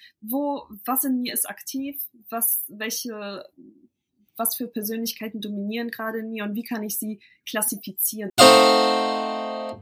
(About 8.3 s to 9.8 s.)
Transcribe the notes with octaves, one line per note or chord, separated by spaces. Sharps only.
A3 C4 D#4 F5 F#5